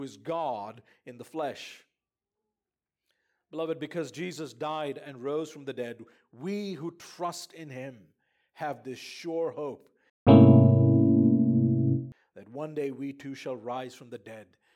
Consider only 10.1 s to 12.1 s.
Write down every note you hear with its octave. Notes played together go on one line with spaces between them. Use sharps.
G#2 C3 A3 A#3 C#4 E4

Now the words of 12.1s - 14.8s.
that one day we too shall rise from the dead